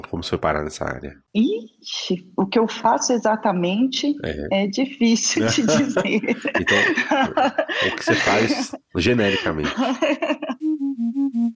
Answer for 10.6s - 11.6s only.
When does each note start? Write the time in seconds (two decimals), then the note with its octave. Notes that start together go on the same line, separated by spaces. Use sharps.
10.61 D#4
10.79 C#4
10.97 A#3
11.14 C#4
11.33 A#3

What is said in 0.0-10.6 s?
Como você foi parar nessa área? Ixi, o que eu faço exatamente é, é difícil de dizer. então, o que você faz genericamente?